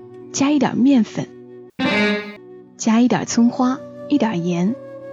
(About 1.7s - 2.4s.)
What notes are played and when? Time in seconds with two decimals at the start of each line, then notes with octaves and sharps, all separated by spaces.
1.80 C4
1.86 D4
1.91 G#3